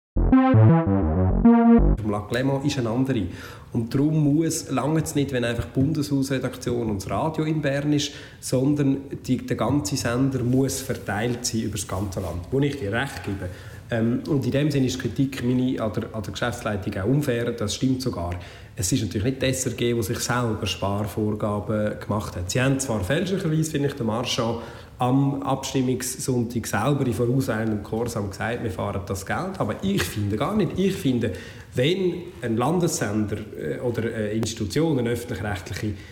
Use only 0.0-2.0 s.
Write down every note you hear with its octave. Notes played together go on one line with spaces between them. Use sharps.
F1
C4
A2
E3
G2
D#2
F#2
F#1
A#3
A#3
G1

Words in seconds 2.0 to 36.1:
vom Lac Léman ist eine andere. Und darum muss, lange es nicht, wenn einfach die Bundeshausredaktion und das Radio in Bern ist, sondern die, der ganze Sender muss verteilt sein über das ganze Land, wo ich dir recht gebe. Ähm, und in dem Sinne ist die Kritik meine an, der, an der Geschäftsleitung auch unfair, das stimmt sogar. Es ist natürlich nicht die SRG, die sich selber Sparvorgaben gemacht hat. Sie haben zwar fälschlicherweise, finde ich, der Marschall am Abstimmungssonntag selber in vorauseilendem Chorsam gesagt, wir fahren das Geld, aber ich finde gar nicht. Ich finde, wenn ein Landessender äh, oder eine Institution, eine öffentlich-rechtliche,